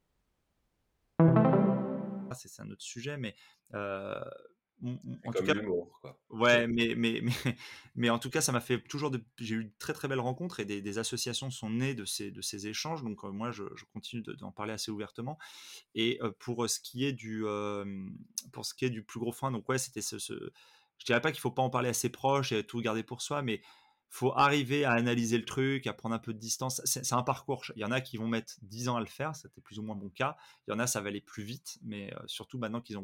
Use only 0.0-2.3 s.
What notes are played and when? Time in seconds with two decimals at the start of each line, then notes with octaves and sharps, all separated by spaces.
1.19 E3
1.28 C3
1.36 A3
1.45 C4
1.53 G3